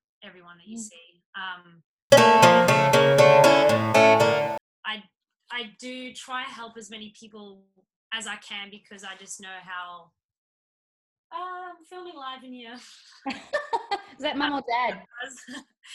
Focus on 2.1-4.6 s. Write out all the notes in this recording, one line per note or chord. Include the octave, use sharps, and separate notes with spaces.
C#4
A3 A#3
F3 A#3
C#3 A3
C#3 A#3
D3 A3
D3 C#4 E4
A2
A2 A3 C#4
D3 A#3